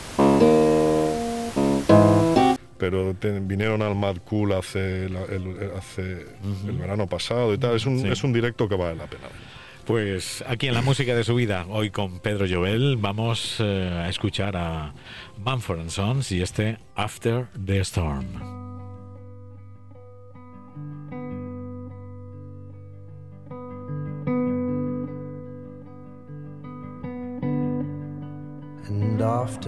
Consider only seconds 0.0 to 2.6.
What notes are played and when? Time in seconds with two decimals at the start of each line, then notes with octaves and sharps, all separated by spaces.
0.18 C#2
0.40 D#2 A#3
1.56 C#2
1.89 G#2 E3
2.36 C3 F#4 G4